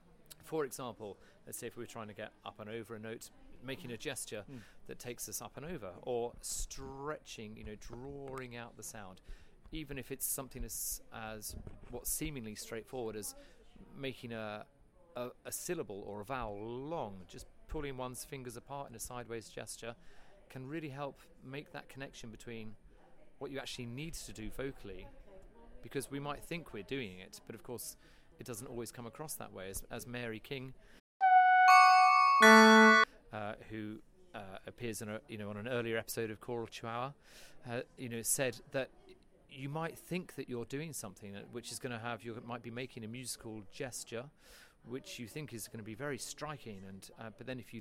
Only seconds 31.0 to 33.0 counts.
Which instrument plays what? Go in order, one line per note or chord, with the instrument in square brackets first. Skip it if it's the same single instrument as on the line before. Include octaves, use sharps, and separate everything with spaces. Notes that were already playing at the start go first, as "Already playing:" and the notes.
[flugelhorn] F#5
[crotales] C#6 D6 C#7
[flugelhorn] A3 [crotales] F#6 A6 B6